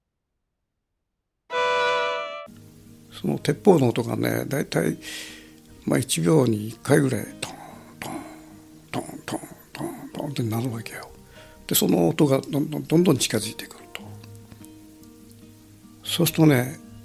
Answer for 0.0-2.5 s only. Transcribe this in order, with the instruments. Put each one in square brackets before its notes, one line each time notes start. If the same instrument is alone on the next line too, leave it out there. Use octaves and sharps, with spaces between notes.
[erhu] B4 [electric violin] D5 E5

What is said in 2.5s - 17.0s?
その鉄砲の音がね大体、まあ、1秒に1回ぐらいトン トントントントントンってなるわけよ。でその音がどんどんどんどん近づいてくるとそうするとね、